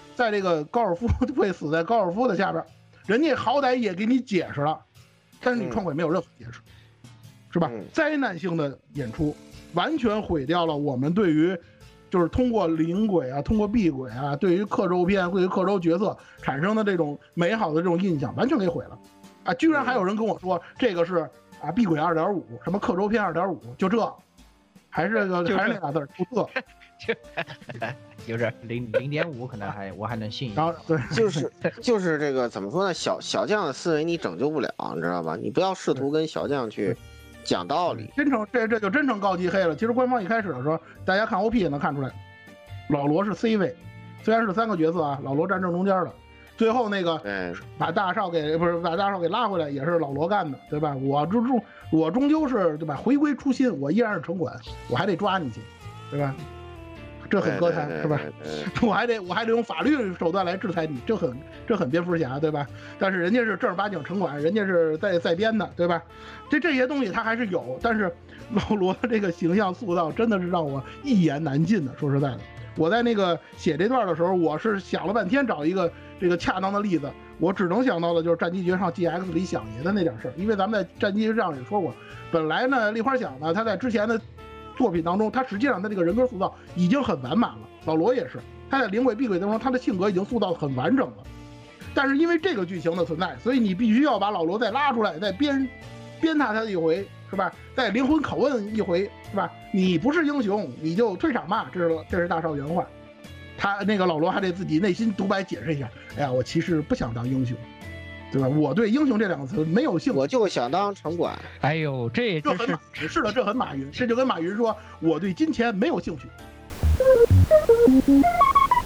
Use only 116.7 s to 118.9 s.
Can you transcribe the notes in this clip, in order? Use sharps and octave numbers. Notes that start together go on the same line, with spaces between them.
D#2
C5
A#4
F#2
D#5
A#4
C4
C#4
F5
C#6
C#6
B5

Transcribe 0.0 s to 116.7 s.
在这个高尔夫会死在高尔夫的下边，人家好歹也给你解释了，但是你创鬼没有任何解释，是吧？灾难性的演出，完全毁掉了我们对于就是通过灵鬼啊，通过避鬼啊，对于刻舟片，对于刻舟角色产生的这种美好的这种印象，完全给毁了。啊！居然还有人跟我说这个是啊，碧鬼二点五，什么刻舟篇二点五，就这，还是这个还是那俩字儿，出色，就是零零点五，可能还我还能信。然后对，就是 就是这个怎么说呢？小小将的思维你拯救不了，你知道吧？你不要试图跟小将去讲道理。真成这这就真成高级黑了。其实官方一开始的时候，大家看 OP 也能看出来，老罗是 C 位，虽然是三个角色啊，老罗站正中间的。最后那个把大少给不是把大少给拉回来，也是老罗干的，对吧？我终终我终究是对吧？回归初心，我依然是城管，我还得抓你去，对吧？这很哥谭是吧？我还得我还得用法律手段来制裁你，这很这很蝙蝠侠对吧？但是人家是正儿八经城管，人家是在在编的，对吧？这这些东西他还是有，但是老罗的这个形象塑造真的是让我一言难尽的。说实在的，我在那个写这段的时候，我是想了半天找一个。这个恰当的例子，我只能想到的就是《战机绝唱 GX》里响爷的那点事儿，因为咱们在《战机绝唱》也说过，本来呢，立花响呢，他在之前的作品当中，他实际上他这个人格塑造已经很完满了。老罗也是，他在灵鬼碧鬼当中，他的性格已经塑造很完整了。但是因为这个剧情的存在，所以你必须要把老罗再拉出来，再鞭鞭挞他一回，是吧？再灵魂拷问一回，是吧？你不是英雄，你就退场吧。这是这是大少原话。他那个老罗还得自己内心独白解释一下，哎呀，我其实不想当英雄，对吧？我对英雄这两个词没有兴趣，我就想当城管。哎呦，这这很是的，这很马云，这就跟马云说，我对金钱没有兴趣，